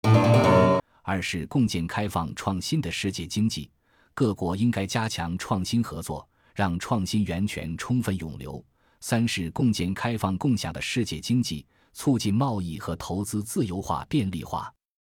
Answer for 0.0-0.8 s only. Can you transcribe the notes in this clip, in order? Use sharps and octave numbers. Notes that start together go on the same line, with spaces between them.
A2
G2
A#2
C3
F#2